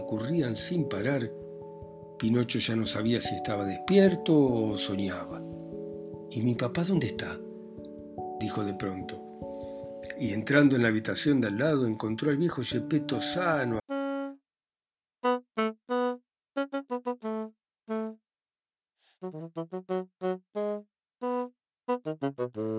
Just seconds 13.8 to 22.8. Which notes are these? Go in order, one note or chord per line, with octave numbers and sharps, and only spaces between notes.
C#4
B3
A3
B3
C#4
C#4
B3
B3
A3
A3
F#3
D#3
E3
E3
F#3
F#3
F#3
G#3
B3
B3
D#3
C#3
B2
A2